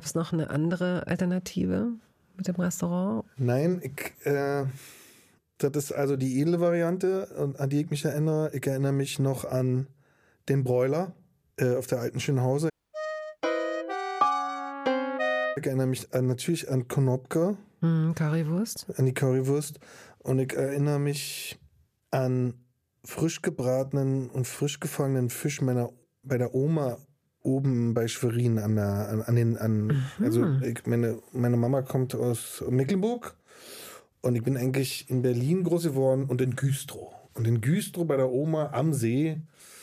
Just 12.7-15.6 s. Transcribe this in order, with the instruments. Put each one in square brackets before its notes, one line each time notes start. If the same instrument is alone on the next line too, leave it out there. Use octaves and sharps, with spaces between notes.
[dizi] D#5
[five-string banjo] E4 B4 C5 [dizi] D#5
[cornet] G4 [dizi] F#5
[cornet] C#4 [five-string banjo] G#5 [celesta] D6
[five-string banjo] C4 C5
[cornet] D#5 [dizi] F#5